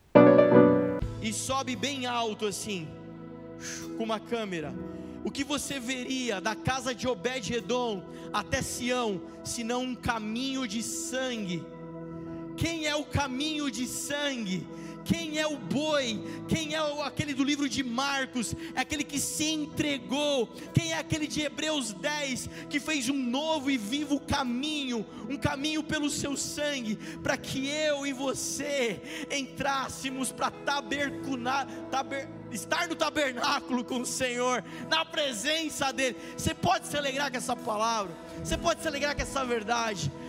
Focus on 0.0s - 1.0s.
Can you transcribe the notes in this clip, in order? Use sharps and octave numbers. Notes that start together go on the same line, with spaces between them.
B2 F#3 B3 D4 D5
C#5
D5
B2 F#3 B3 D4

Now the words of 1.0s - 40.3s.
e sobe bem alto assim, com uma câmera. O que você veria da casa de Obed-Edom até Sião, senão um caminho de sangue? Quem é o caminho de sangue? Quem é o boi? Quem é o, aquele do livro de Marcos? É aquele que se entregou. Quem é aquele de Hebreus 10 que fez um novo e vivo caminho, um caminho pelo seu sangue, para que eu e você entrássemos para taber, estar no tabernáculo com o Senhor, na presença dEle. Você pode se alegrar com essa palavra, você pode se alegrar com essa verdade.